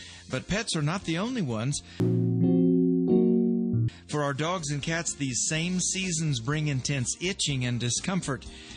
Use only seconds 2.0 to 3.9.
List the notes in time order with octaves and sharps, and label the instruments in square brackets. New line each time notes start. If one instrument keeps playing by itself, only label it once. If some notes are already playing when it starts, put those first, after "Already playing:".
Already playing: [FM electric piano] A#2 F3 C4 D#4 F#4
F3 C4 F#4
F#3 A#3 D#4 F#4
A#2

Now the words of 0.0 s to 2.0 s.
But pets are not the only ones.